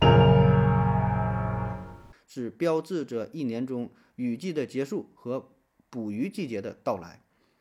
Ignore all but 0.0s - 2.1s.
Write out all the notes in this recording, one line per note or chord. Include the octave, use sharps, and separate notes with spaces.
A#1 F#2 C#3 A#4 F7